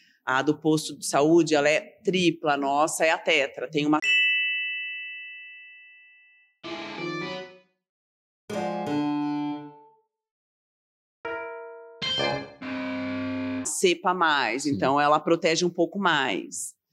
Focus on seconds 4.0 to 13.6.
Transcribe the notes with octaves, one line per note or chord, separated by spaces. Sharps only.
B6 E7 F#7
D3 G#3 E4
D#3 F3 D5
F#3 B3
F3 G#3 F#4 D5
D3
E4 A#4
C5
C#2 D5 G#5
C4 D#5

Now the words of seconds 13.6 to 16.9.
cepa a mais, então ela protege um pouco mais.